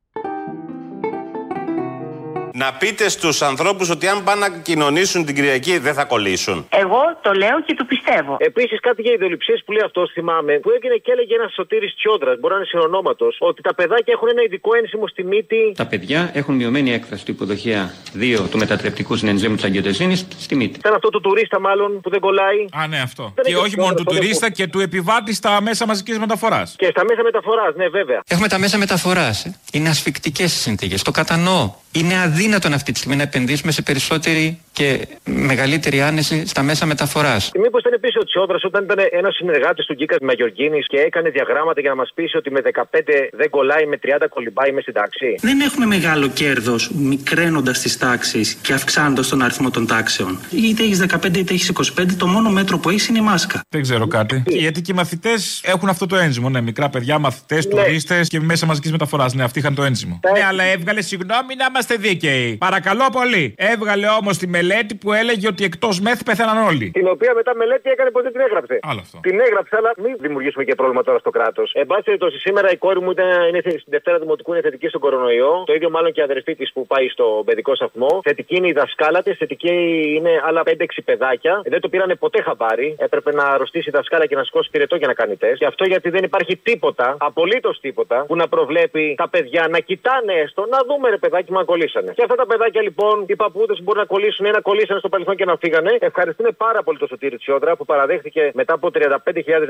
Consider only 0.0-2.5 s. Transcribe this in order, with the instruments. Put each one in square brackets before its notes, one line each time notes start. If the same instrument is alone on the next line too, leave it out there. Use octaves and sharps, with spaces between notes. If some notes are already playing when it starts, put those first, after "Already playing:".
[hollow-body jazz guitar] A4
[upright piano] D#4 [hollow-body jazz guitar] G4
[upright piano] E3
C4
G3
[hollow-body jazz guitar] A4
[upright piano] E4 [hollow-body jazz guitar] G4
[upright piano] C4 [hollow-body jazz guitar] A4
[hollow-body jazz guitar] F#4
[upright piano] E3 [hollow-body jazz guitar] G4
[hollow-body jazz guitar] E4
[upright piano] C3 [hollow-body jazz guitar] F#4
[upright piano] D#3
D#3
[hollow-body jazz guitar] F#4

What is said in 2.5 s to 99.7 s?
Να πείτε στους ανθρώπους ότι αν πάνε να κοινωνήσουν την Κυριακή δεν θα κολλήσουν. Εγώ το λέω και το πιστεύω. Επίσης κάτι για ιδεολειψίες που λέει αυτός, θυμάμαι, που έβγαινε και έλεγε ένας σωτήρης Τσιόντρας, μπορεί να είναι συνονόματος, ότι τα παιδάκια έχουν ένα ειδικό ένσημο στη μύτη. Τα παιδιά έχουν μειωμένη έκφραση του υποδοχεία 2 του μετατρεπτικού συνενζέμου της αγκιοτεσίνη στη μύτη. Ήταν αυτό του τουρίστα μάλλον που δεν κολλάει. Α, ναι, αυτό. Δεν Και έχει όχι μόνο του αυτό, δεν τουρίστα και του επιβάτη στα μέσα μαζικής μεταφοράς. Και στα μέσα μεταφοράς, ναι, βέβαια. Έχουμε τα μέσα μεταφοράς. Είναι ασφικτικές οι συνθήκες. Το κατανοώ. Είναι αδύνατον αυτή τη στιγμή να επενδύσουμε σε περισσότερη και μεγαλύτερη άνεση στα μέσα μεταφοράς. Και μήπως ήταν επίσης ο Τσιόδρας όταν ήταν ένας συνεργάτης του Γκίκας Μαγιοργίνης και έκανε διαγράμματα για να μας πείσει ότι με 15 δεν κολλάει, με 30 κολυμπάει με στην τάξη; Δεν έχουμε μεγάλο κέρδος μικραίνοντας τις τάξεις και αυξάνοντας τον αριθμό των τάξεων. Είτε έχεις 15 είτε έχεις 25, το μόνο μέτρο που έχεις είναι η μάσκα. Δεν ξέρω κάτι. Γιατί και οι μαθητές έχουν αυτό το ένζυμο. Ναι, μικρά παιδιά, μαθητές, Ναι. τουρίστες και μέσα μαζικής μεταφοράς. Ναι, αυτοί είχαν το ένζυμο. Ναι, αλλά έβγαλε, συγγνώμη να είμαστε δίκαιοι. Παρακαλώ πολύ. Έβγαλε όμως τη μελέτη που έλεγε ότι εκτός μεθ πέθαναν όλοι. Την οποία μετά μελέτη έκανε ποτέ την έγραψε. Άλλο αυτό. Την έγραψε, αλλά μην δημιουργήσουμε και πρόβλημα τώρα στο κράτος. Εν πάση περιπτώσει, σήμερα η κόρη μου ήταν, είναι θε- στην Δευτέρα Δημοτικού, είναι θετική στον κορονοϊό. Το ίδιο μάλλον και η αδερφή της που πάει στο παιδικό σταθμό. Θετική είναι η δασκάλα της, θετική είναι άλλα 5-6 παιδάκια. Δεν το πήρανε ποτέ χαμπάρι. Έπρεπε να αρρωστήσει η δασκάλα και να σηκώσει πυρετό για να κάνει τεστ. Και αυτό γιατί δεν υπάρχει τίποτα, απολύτως τίποτα, που να προβλέπει τα παιδιά να κοιτάνε έστω, να δούμε ρε παιδάκι μα, κολλήσανε. Και αυτά τα παιδάκια λοιπόν, οι παππούδες που μπορούν να κολλήσουν ή να κολλήσανε στο παρελθόν και να φύγανε, ευχαριστούν πάρα πολύ το Σωτήρι Τσιόδρα που παραδέχτηκε μετά από 35.000